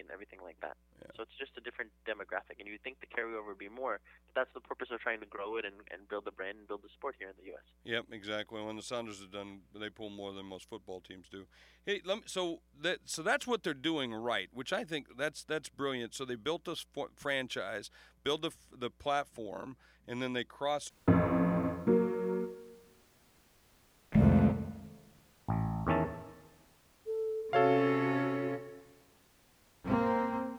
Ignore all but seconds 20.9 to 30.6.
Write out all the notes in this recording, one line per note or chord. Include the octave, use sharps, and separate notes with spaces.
A1 F2
F#3 A#3
C2 F2 D#3 G#3 A3
A1
E2 D#3 C#4 E5 A5
A4
C3 C#4 F#4 A4 C#5 F5
A#3 C4